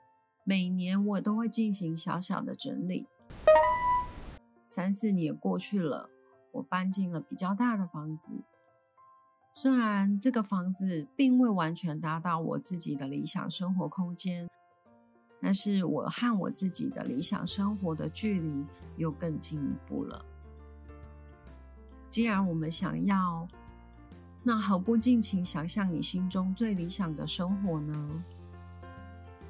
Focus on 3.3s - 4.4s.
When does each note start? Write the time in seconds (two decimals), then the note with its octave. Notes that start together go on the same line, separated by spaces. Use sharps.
3.47 D#5
3.55 A#5
3.63 B5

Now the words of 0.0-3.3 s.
每年我都会进行小小的整理。